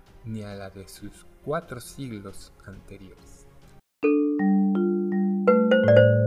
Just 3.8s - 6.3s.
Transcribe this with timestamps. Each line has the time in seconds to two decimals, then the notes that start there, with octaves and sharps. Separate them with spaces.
4.03 D4 A4
4.39 G3
4.75 F4
5.12 G3
5.48 A3 B4
5.71 C5
5.84 A2 D5
5.97 C5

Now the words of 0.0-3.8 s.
ni a la de sus cuatro siglos anteriores